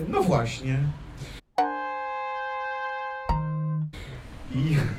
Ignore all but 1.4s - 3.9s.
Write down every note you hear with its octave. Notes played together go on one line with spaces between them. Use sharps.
D4 A#4 C5 F#5 G#5
D#3 A#5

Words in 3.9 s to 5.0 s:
I,